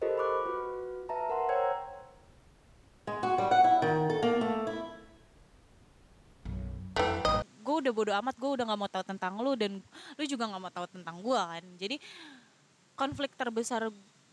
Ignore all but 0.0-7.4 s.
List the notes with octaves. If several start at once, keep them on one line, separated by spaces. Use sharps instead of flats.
F4 G4 A4 A#4 C5 D#5
B5 C#6 D6 F#6
F4 F#4 B4
B4 E5 A5 A#5
A#4 F#5 C6
C5 C#5 G5 A#5 E6 G#6
G#3
F#4
G3
F#5
E4
D#3
A4
A#3
A3
E4
B1 F#2
F2 E3 F#3 A3 B4 G5
A1 E3 D#5